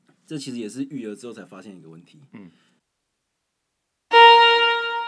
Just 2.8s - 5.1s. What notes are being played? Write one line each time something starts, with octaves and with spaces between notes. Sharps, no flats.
A#4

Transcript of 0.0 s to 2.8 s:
这其实也是育儿之后才发现一个问题。嗯，